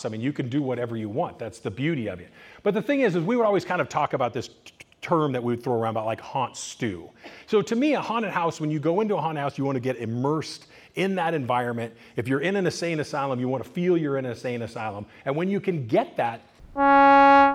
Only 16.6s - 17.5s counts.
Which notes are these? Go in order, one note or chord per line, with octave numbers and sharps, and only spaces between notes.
C#4